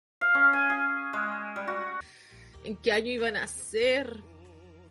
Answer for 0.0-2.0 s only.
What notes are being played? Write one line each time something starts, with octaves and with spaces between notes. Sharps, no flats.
F5
C#4
G#5
G#4
G#3
G3
F#4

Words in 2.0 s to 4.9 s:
en qué año iba a nacer.